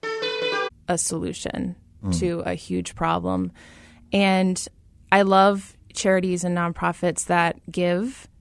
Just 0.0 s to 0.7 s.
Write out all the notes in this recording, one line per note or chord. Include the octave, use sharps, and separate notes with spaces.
A4
B4
B4
G4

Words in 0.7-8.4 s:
a solution Mm. to a huge problem. And I love charities and nonprofits that give.